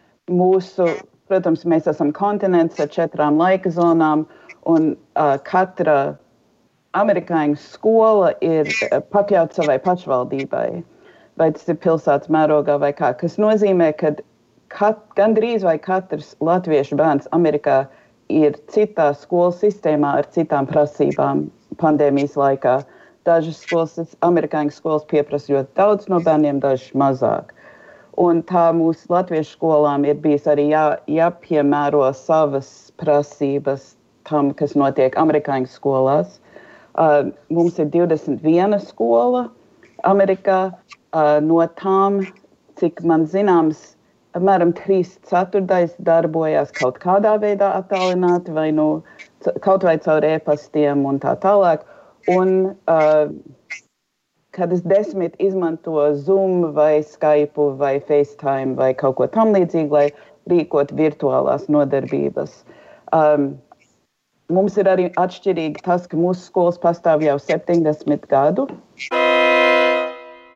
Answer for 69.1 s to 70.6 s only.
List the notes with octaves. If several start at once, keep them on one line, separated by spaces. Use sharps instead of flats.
C4 F4 B4 D#5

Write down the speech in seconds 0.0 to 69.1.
Mūsu Protams, mēs esam kontinents ar četrām laika zonām, un uh, katra amerikāņu skola ir pakļauta savai pašvaldībai. Vai tas ir pilsētas mērogā vai kā. Tas nozīmē, ka kat, gandrīz vai katrs latviešu bērns Amerikā ir citā skolas sistēmā ar citām prasībām pandēmijas laikā. Dažas skolas, amerikāņu skolas pieprasa ļoti daudz no bērniem, dažas mazāk. Un tā mūsu latviešu skolām ir bijis arī jā, jāpiemēro savas prasības tam, kas notiek amerikāņu skolās. Uh, mums ir 21 skola Amerikā. Uh, no tām, cik man zināms, apmēram 3 ceturtais darbojas kaut kādā veidā attālināti, vai nu kaut vai caur e-pastiem un tā tālāk. Un, uh, kad es desmit izmanto Zoom vai Skype vai FaceTime vai kaut ko tamlīdzīgu, lai rīkot virtuālās nodarbības. Um, mums ir arī atšķirīgi tas, ka mūsu skolas pastāv jau 70 gadu